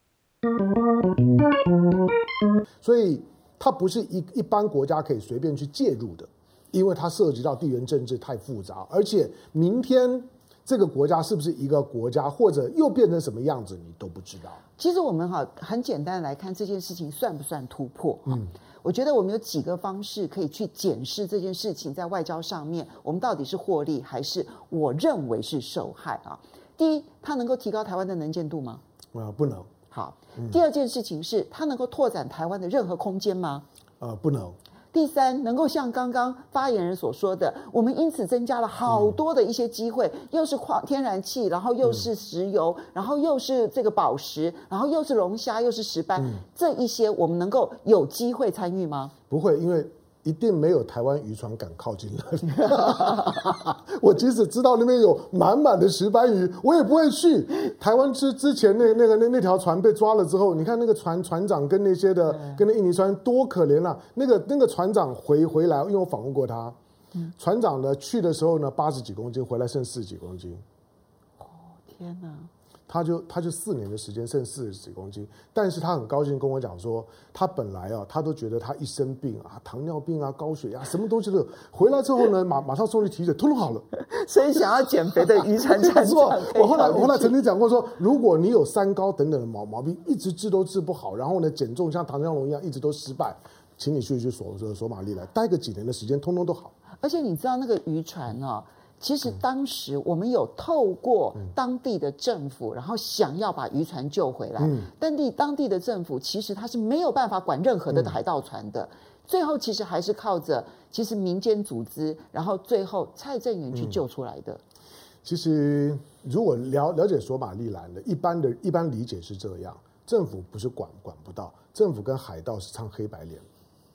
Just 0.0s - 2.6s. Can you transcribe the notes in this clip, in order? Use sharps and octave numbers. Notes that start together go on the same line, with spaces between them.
A#3
G3
A#3
F#3
B2
D4
C#5
F3
F#3
A#4
C6
G#3